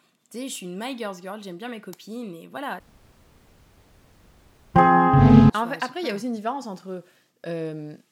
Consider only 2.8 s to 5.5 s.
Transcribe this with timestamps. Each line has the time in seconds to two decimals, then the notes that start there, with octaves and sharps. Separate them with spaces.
4.76 F3 C4 G#4
5.13 G1 C#3 A3 B3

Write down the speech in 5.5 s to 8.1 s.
tu En vois, fait, je après, il y a aussi une différence entre, euh,